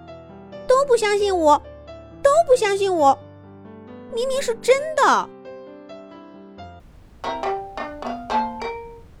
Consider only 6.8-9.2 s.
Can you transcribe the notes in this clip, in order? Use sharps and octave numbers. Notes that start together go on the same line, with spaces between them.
C4 E4 A#4
G3
D4
B3 F5
A#3 C5 A5
A#4